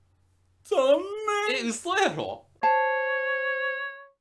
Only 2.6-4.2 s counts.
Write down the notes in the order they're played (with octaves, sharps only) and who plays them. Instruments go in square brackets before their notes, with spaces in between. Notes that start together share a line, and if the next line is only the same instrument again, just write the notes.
[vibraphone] C5 [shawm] C#5 [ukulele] A5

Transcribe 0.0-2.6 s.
残念。え、嘘やろ？